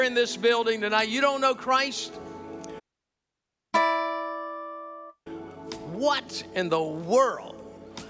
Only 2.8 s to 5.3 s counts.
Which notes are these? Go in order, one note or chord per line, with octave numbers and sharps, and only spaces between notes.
E4 D5